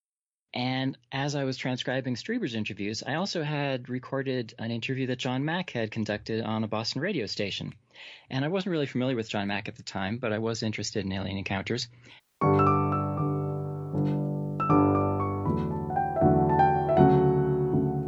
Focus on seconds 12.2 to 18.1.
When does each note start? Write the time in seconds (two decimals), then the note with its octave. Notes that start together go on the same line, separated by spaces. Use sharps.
12.41 G2 D3 G3 C#6
12.59 E6
12.67 D6
12.92 E6
13.17 G2 D3 G3 D6
13.93 G1 G2 D3
14.60 E6
14.69 G1 G2 D3 D6
14.95 D6
15.20 C#6
15.45 E2 D3 F#3 A3 B5
15.71 A5
15.90 F#5
15.96 G5
16.16 E5
16.21 E2 D3 F#3 A3 F#5
16.49 A5
16.59 G5
16.89 E5
16.97 D2 C#3 F#3 A3 F#5
17.73 D2 C#3 F#3 A3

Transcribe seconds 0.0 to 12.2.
And as I was transcribing Strieber's interviews, I also had recorded an interview that John Mack had conducted on a Boston radio station. And I wasn't really familiar with John Mack at the time, but I was interested in alien encounters.